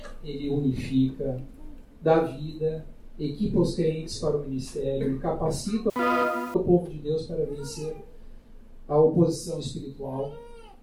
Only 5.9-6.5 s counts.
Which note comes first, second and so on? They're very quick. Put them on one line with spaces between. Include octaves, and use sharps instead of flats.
B3 F4 D#5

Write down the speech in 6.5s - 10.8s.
o povo de Deus para vencer a oposição espiritual.